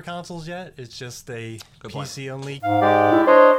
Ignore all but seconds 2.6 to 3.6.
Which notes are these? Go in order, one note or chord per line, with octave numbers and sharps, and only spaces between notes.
G#2 F5
G#3 G4 D5
E4
D4 C5 C#5 D#5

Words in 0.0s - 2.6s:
consoles yet. It's just a Good. PC only